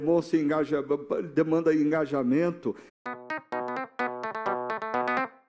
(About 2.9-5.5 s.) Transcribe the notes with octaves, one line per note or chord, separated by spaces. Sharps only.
B2 B3
D#4
B2 D#4
B3
C4
B2 B3
A3
A3
B2 G3
A3
A3
B2 B3
B3
C4